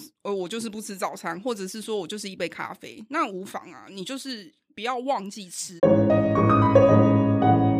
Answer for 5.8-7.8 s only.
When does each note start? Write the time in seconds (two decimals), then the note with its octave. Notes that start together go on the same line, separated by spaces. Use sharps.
5.83 A1 G#2 E3 C#5
6.10 D#5
6.35 A1 G#2 E3 C#6
6.49 D#6
6.62 B5
6.75 C#5
6.89 A1 G#2 E3 D#5
7.42 A1 G#2 E3 F#5